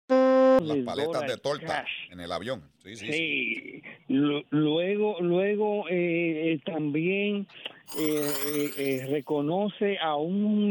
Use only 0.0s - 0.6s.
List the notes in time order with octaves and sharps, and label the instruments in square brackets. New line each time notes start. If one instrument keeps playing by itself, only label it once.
[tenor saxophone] C4